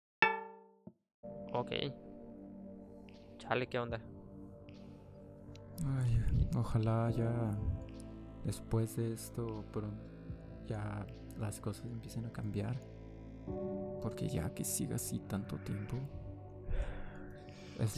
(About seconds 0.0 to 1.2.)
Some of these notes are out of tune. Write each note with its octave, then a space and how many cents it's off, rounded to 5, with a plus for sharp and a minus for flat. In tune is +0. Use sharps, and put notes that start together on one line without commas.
G3 +0 A4 +35 A5 -15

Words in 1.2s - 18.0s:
Ok. Chale, ¿qué onda? Ay, ojalá ya después de esto ya las cosas empiecen a cambiar. Porque ya que siga así tanto tiempo es